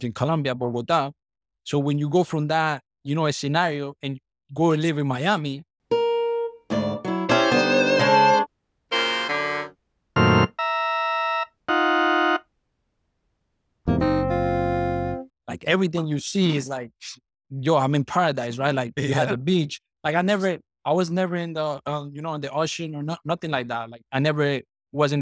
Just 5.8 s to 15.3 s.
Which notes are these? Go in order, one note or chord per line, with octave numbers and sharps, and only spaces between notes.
A#4
D2 G#2 D5
F#3 E4
C#4 E4 G4 C5 D5 E5
D3 G3 B3 D#4
C#3 G#3 C#4 D4
F#2 A#2 C#3 A#3 C5
F#2 D3
F#2 A#2 D#3 A3 C5 F6
E5 A#5
D#4 F4 F#5
E2 G#2 C3 A#3
F#1 C4 D#4
F4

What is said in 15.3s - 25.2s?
like everything you see is like, yo, I'm in paradise, right? Like you had the beach. Like I never, I was never in the, um, you know, in the ocean or not, nothing like that. Like I never was in